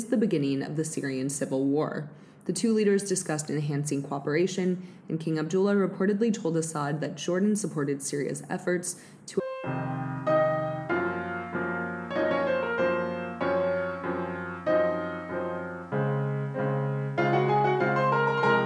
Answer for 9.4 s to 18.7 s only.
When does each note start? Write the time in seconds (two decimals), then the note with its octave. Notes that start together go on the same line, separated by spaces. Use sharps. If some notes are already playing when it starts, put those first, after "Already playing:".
Already playing: C5
9.64 F2 C3 D#3
10.27 F2 C3 D#3 D#4 D#5
10.89 F#2 F3 A#3 F4 F5
11.53 F#2 F3 A#3
12.11 C#5
12.15 F#2 F3 A#3 D#4 D#5
12.31 C#4 C#5
12.47 C5
12.63 A#4
12.78 F#2 F3 A#3 C5
13.41 F#2 F3 C4 C#4 C#5
14.03 F#2 F3 C4
14.66 F#2 F3 C4 D#4 D#5
15.29 F#2 F3 C4
15.92 C#3 G#3 C4
16.54 C#3 G#3 C4
17.17 C#3 G#3 C4 F4 F5
17.33 F#4 F#5
17.48 G#4 G#5
17.64 F#4 F#5
17.80 C#3 G#3 C4 F4 F5
17.96 C5 C6
18.12 A#4 A#5
18.27 A#4 A#5
18.37 C6
18.43 C3 F3 G#3 A#4 A#5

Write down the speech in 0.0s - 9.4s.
the beginning of the Syrian civil war. The two leaders discussed enhancing cooperation, and King Abdullah reportedly told Assad that Jordan supported Syria's efforts to